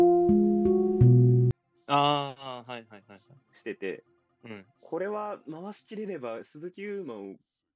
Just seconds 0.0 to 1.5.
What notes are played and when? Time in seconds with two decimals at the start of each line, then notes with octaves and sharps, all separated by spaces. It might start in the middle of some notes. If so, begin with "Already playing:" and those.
Already playing: F4
0.29 G#3
0.65 F#4
1.01 B2